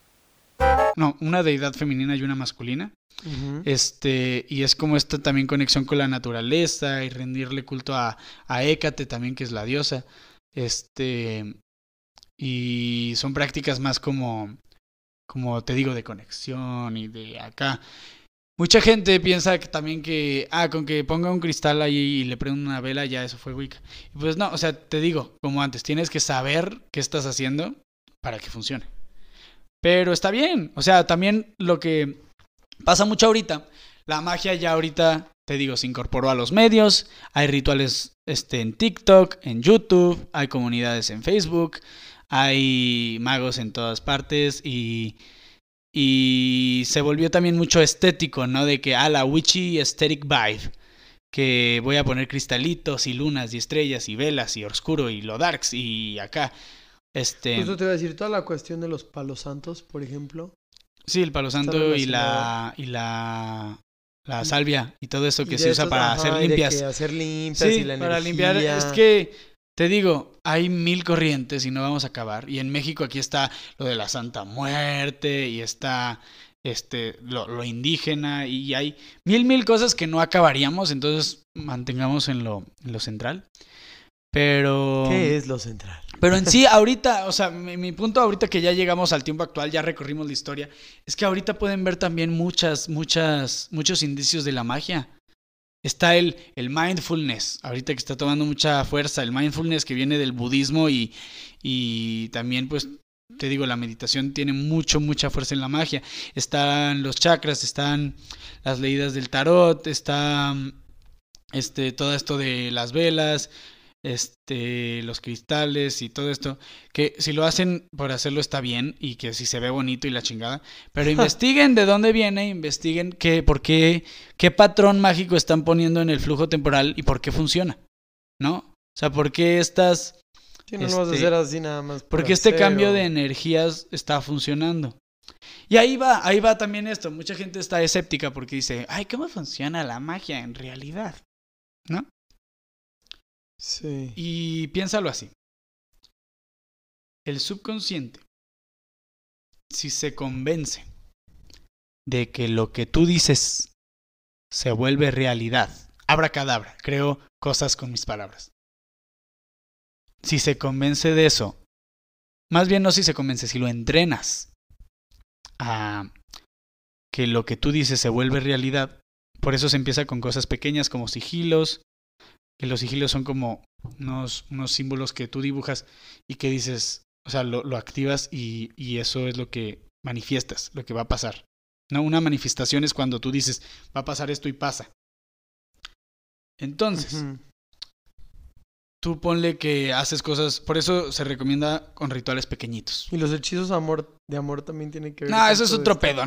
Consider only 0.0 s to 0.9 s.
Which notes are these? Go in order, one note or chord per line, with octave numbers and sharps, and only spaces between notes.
C#2 C4 B4 C5 G5
A4 C#5 D#5 G#5